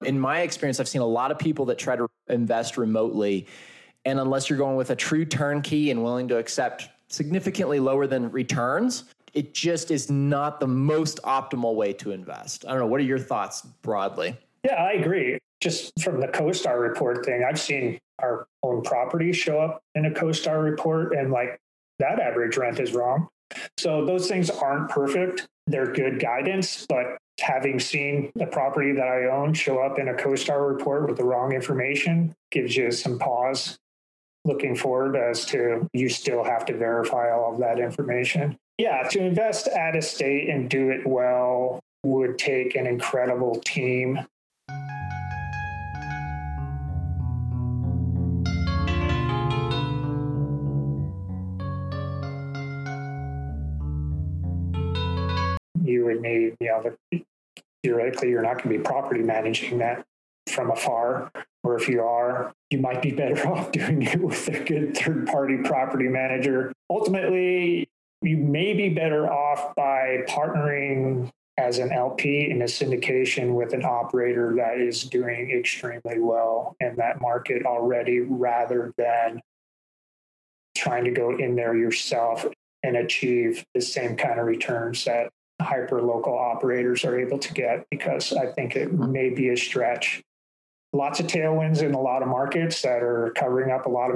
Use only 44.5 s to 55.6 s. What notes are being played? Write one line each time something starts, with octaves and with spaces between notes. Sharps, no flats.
C#3 F#5
G#5
F#2
F#5
C#2 G#5
G#5
C#2
D3 F#5
G#5
F#5
D2
C#3
F2
B2
B2
F2
F2
D2 F5
C#5
D3
F4
D4
B2 F4
G#4
C#2
A4
D3 B4
D3
C#2
C#2
F#2
F#2
C#3 C#5
C#3 D5
C#3 F5
C#3 F5
C#3 F#5
D2
D2
D3
F2
F2
C#3 A4
B4
F2
C#5
B4
C#5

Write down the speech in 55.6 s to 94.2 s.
You would need, you know, the, theoretically, you're not going to be property managing that from afar. Or if you are, you might be better off doing it with a good third party property manager. Ultimately, you may be better off by partnering as an LP in a syndication with an operator that is doing extremely well in that market already rather than trying to go in there yourself and achieve the same kind of returns that hyper local operators are able to get because I think it hmm. may be a stretch. Lots of tailwinds in a lot of markets that are covering up a lot of